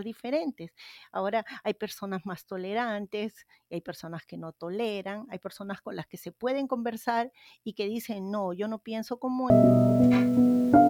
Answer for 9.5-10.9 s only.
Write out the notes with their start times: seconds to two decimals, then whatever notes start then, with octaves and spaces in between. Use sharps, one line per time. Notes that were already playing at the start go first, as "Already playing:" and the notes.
Already playing: B2 G3 D#5 E5
9.63 B2
9.99 B3
10.37 B3
10.73 D4 F5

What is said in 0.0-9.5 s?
diferentes. Ahora hay personas más tolerantes, hay personas que no toleran, hay personas con las que se pueden conversar y que dicen, no, yo no pienso como